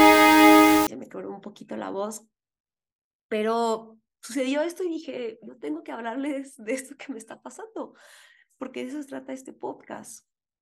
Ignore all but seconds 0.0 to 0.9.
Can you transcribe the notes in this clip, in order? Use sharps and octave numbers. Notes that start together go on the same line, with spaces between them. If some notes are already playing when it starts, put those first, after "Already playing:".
Already playing: D#4 G#4